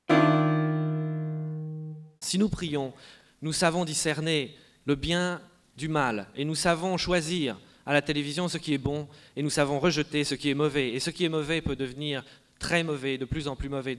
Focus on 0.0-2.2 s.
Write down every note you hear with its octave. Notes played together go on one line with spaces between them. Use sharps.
D#3 D4 E4 F4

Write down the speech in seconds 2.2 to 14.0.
Si nous prions, nous savons discerner le bien du mal et nous savons choisir à la télévision ce qui est bon et nous savons rejeter ce qui est mauvais. Et ce qui est mauvais peut devenir très mauvais, de plus en plus mauvais.